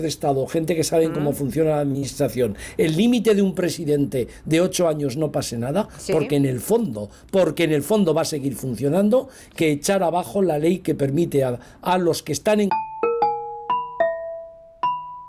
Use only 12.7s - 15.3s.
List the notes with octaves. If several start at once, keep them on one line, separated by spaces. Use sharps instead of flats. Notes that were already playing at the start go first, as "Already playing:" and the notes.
A5
A#4
G#5
B5
E5
B5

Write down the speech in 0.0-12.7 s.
de Estado, gente que saben cómo funciona la administración, el límite de un presidente de ocho años no pase nada, porque en el fondo, porque en el fondo va a seguir funcionando, que echar abajo la ley que permite a, a los que están en